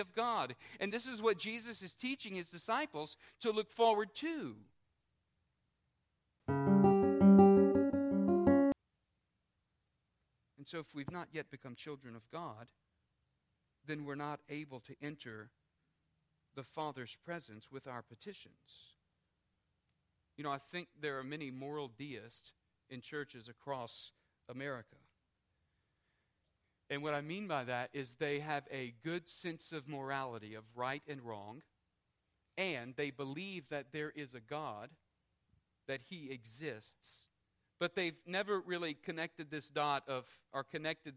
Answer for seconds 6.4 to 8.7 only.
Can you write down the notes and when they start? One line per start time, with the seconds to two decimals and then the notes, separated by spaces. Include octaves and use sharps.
6.48 C#3
6.66 G3
6.84 G4
7.03 C#4
7.21 G3
7.38 G4
7.57 C#4
7.75 C#4
7.93 C#4
8.11 G3
8.28 F4
8.47 C#4